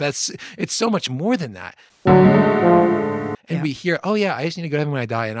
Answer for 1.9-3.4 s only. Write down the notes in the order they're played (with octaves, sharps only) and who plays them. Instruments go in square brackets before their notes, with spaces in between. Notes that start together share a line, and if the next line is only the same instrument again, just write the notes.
[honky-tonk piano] D3 [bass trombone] F#3
[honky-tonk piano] G#3
A3
[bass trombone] F3